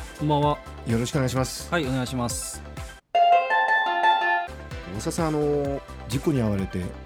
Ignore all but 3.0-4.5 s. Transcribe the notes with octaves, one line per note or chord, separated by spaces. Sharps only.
F5
C5
A5
A5
F4
A5
F4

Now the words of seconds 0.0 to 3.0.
こんばんは。よろしくお願いします。はい、お願いします。